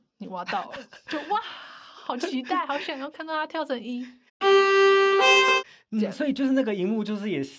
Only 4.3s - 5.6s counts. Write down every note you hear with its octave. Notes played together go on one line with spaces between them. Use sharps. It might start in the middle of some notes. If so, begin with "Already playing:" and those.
G4
C5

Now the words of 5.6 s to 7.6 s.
嗯，所以就是那个荧幕，就是也